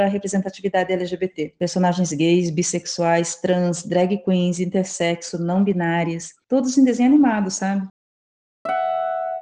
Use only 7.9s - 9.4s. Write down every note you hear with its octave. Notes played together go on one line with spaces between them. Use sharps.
E5 F#5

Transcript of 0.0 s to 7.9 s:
a representatividade LGBT. Personagens gays, bissexuais, trans, drag queens, intersexo, não binárias, todos em desenho animado, sabe?